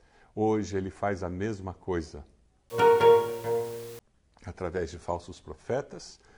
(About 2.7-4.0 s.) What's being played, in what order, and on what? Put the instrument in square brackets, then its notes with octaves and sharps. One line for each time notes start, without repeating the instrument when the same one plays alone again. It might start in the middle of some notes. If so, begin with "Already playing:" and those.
Already playing: [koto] A#2 C#5
F#4 A#4
A#2 A#4 C#5
A#2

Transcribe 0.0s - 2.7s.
Hoje ele faz a mesma coisa,